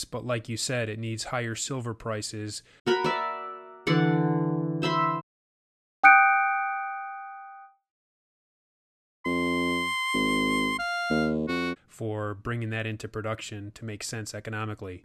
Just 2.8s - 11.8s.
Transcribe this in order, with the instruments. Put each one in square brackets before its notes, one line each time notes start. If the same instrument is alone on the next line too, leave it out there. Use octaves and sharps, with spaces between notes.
[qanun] F#4 A#4 B5
D5 E5
D3 E3 D5 F#5
C5 E5 B5 C6
[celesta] G5 D#6 F#6 G6 C#7 D7
[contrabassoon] F2 [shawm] C6
[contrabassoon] G#1
[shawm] F5
[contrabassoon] D#2
[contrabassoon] F2 [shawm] F#4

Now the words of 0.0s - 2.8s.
But like you said, it needs higher silver prices